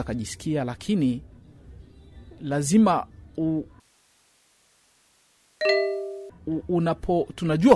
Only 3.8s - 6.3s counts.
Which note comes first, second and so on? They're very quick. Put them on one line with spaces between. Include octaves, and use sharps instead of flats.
D#5 G4 E5